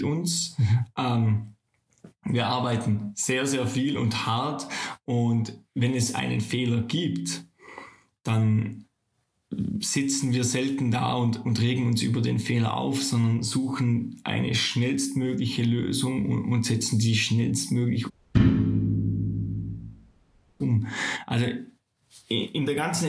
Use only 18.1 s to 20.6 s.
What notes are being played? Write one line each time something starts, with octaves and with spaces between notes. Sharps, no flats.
A1 G#2 F3 C4